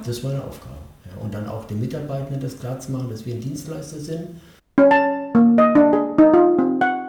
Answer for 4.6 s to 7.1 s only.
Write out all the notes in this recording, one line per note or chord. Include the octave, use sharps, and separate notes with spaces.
C#4
A5
A#3
D#5
D4
G#4
D#4
F4
C4
F#5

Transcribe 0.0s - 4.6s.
Das ist meine Aufgabe. Ja, und dann auch den Mitarbeitenden das klar zu machen, dass wir ein Dienstleister sind,